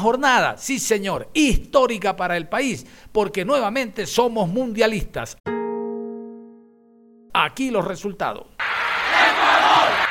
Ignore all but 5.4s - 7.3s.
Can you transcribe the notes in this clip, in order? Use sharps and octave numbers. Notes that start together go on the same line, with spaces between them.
A#3 G#4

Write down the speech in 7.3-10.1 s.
Aquí los resultados.